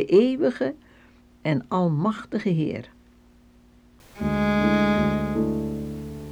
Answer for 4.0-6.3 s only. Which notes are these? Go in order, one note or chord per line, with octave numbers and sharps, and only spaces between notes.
D2 G#3
D3 A3 E4
D2
D3 A3 E4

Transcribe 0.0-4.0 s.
eeuwige en almachtige Heer.